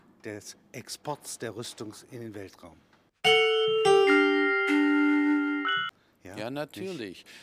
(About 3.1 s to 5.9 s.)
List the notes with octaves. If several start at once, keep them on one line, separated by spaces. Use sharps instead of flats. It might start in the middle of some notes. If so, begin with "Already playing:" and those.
A4 F#5 F7 G7
G4
D4 F6 A#6 C7
D4
E6 F#6 F#7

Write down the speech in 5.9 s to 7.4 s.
Ja, ja natürlich.